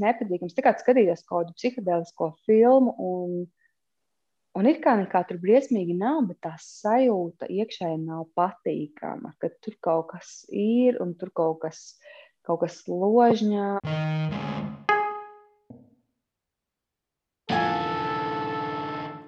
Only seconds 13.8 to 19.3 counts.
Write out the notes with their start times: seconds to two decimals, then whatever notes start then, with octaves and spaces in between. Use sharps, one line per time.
13.84 D#3 D#5
14.30 D2 G#3
14.89 G#4
17.50 F2 D3 E3 A4 G#5